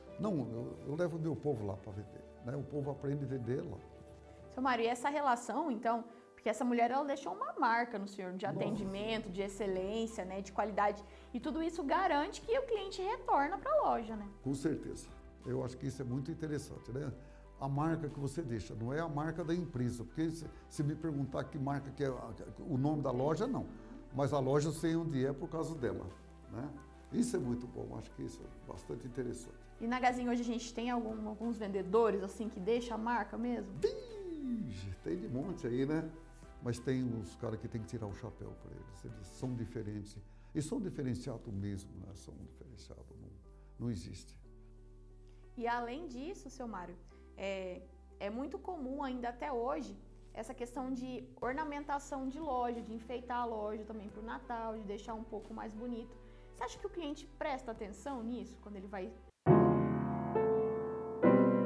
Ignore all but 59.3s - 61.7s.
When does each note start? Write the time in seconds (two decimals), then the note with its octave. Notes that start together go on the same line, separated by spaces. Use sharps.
59.46 E2 C#3 F3 G#3 F#4
60.35 A4
61.23 B2 G3 C4 B4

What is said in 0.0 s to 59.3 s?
Não, eu, eu levo o meu povo lá para vender. Né? O povo aprende a vender lá. Seu Mário, e essa relação, então, porque essa mulher ela deixou uma marca no senhor de atendimento, de excelência, né, de qualidade, e tudo isso garante que o cliente retorna para a loja, né? Com certeza. Eu acho que isso é muito interessante, né? A marca que você deixa, não é a marca da empresa, porque se, se me perguntar que marca que é o nome da loja, não. Mas a loja eu sei onde é por causa dela, né? Isso é muito bom, acho que isso é bastante interessante. E na Gazin hoje a gente tem algum, alguns vendedores assim que deixam a marca mesmo? Tem tem de monte aí, né? Mas tem uns caras que tem que tirar o chapéu para eles. Eles são diferentes. E são diferenciados mesmo, né? São diferenciados. Não, não existe. E além disso, seu Mário, é, é muito comum ainda até hoje essa questão de ornamentação de loja, de enfeitar a loja também para o Natal, de deixar um pouco mais bonito. Você acha que o cliente presta atenção nisso quando ele vai